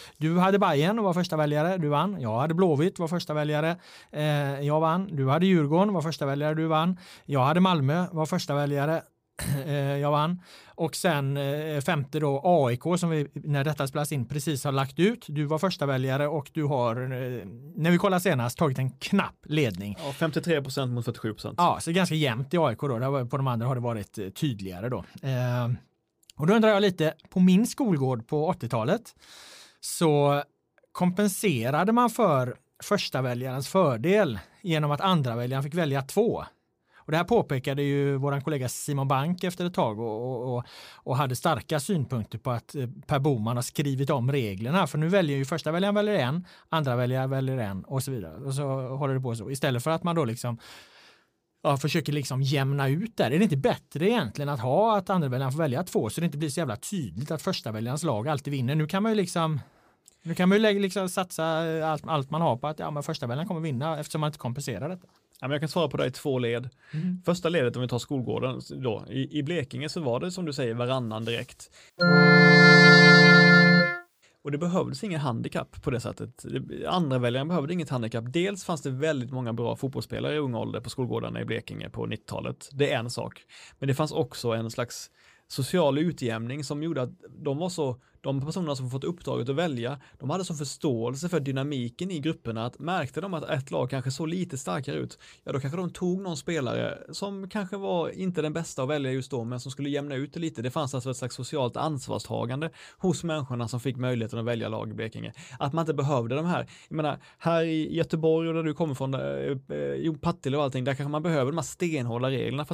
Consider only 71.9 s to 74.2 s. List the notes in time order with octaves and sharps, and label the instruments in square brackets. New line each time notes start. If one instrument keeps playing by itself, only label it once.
[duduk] D3 [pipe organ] F3 F6 [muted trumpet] F4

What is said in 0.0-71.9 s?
Du hade Bayern och var första väljare, du vann. Jag hade Blåvitt, var första väljare, eh, jag vann. Du hade Djurgården, var första väljare, du vann. Jag hade Malmö, var första väljare, jag vann. Och sen eh, femte då AIK som vi när detta spelas in precis har lagt ut. Du var första väljare och du har, eh, när vi kollade senast, tagit en knapp ledning. Ja, 53 procent mot 47 procent. Ja, så ganska jämnt i AIK då. På de andra har det varit tydligare då. Och då undrar jag lite, på min skolgård på 80-talet så kompenserade man för första väljarens fördel genom att andra väljaren fick välja två. Och det här påpekade ju vår kollega Simon Bank efter ett tag och, och, och, hade starka synpunkter på att eh, Per Boman har skrivit om reglerna. För nu väljer ju första väljaren väljer en, andra väljaren väljer en och så vidare. Och så håller det på så. Istället för att man då liksom ja, försöker liksom jämna ut där. Är det inte bättre egentligen att ha att andra väljaren får välja två så det inte blir så jävla tydligt att första väljarens lag alltid vinner. Nu kan man ju liksom nu kan man ju liksom satsa eh, allt, allt man har på att ja, men första väljaren kommer vinna eftersom man inte kompenserar detta. Ja, jag kan svara på det i två led. Mm. Första ledet om vi tar skolgården då, i, i Blekinge så var det som du säger varannan direkt.